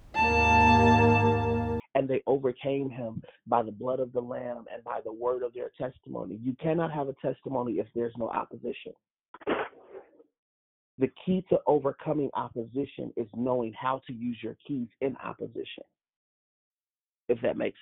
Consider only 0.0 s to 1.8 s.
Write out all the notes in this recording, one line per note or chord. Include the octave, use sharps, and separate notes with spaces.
D#2 G#2 A#3 A5